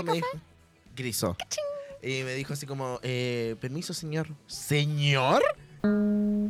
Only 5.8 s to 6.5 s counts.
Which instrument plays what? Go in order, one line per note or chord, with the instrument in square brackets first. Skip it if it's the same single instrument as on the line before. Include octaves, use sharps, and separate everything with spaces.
[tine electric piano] G#3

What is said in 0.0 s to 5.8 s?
me dijo. Grisó. Y me dijo así como, eh, permiso, señor. ¿Señor?